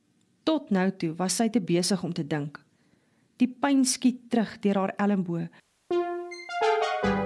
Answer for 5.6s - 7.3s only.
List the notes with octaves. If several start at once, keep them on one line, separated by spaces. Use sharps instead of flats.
F4
C7
F5
G#4 A4 F5 G5
D#5 F5 F#5 C#6
G#1 G3 G#4 B4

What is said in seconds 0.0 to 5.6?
Tot nou toe was sy te besig om te dink. Die pyn skiet terug deur haar elmboë,